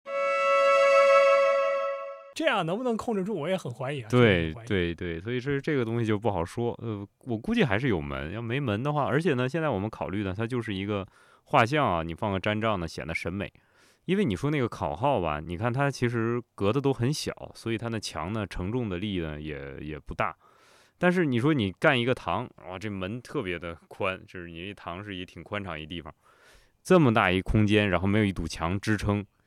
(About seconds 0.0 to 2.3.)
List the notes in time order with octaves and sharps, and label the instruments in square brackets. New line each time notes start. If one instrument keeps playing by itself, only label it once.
[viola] C#5 E5